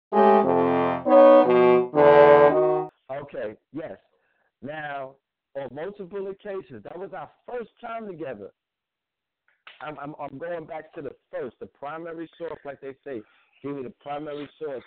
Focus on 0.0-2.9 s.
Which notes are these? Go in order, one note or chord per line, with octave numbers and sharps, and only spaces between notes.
G#3 A3 C#4 G4
F2 C3
B3 D#4 C#5
B2 F3
E2 D3
D#3 F#4 D#5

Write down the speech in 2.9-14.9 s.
Okay, yes. Now, on multiple occasions, that was our first time together. I'm, I'm, I'm going back to the first, the primary source, like they say. Give me the primary source.